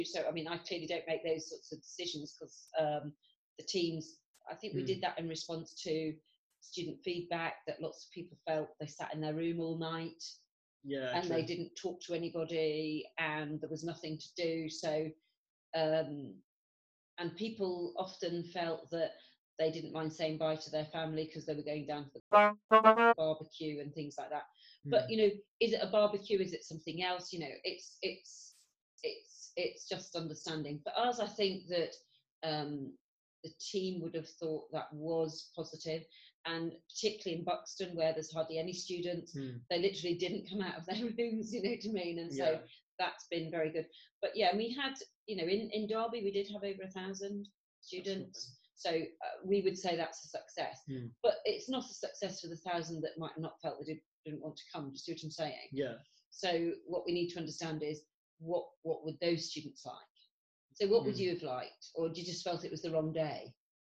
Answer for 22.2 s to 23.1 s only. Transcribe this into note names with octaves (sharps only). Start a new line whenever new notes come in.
G#3
A3
A3
A#3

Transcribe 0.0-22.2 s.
So I mean, I clearly don't make those sorts of decisions because um, the teams. I think we Hmm. did that in response to student feedback that lots of people felt they sat in their room all night Yeah, and they didn't talk to anybody and there was nothing to do. So, um, and people often felt that they didn't mind saying bye to their family because they were going down to the